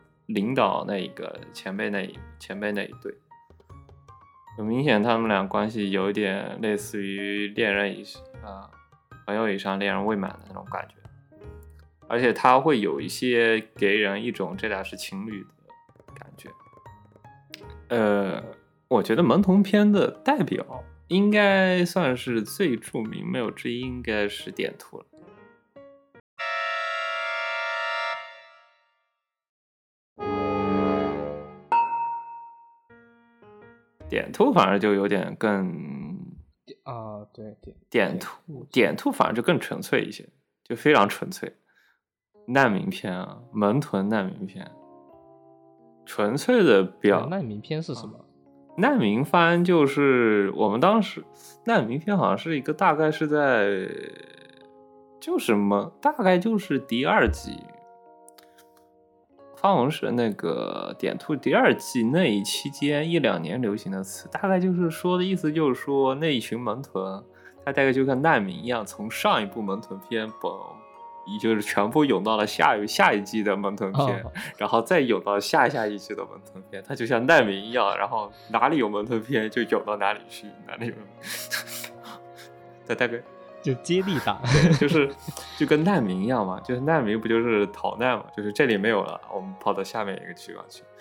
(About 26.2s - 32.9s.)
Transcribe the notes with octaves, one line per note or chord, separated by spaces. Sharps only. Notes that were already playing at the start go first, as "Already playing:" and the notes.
C#5 D5 E5 F5 A#5 E6
D2 G2 G#4
A#5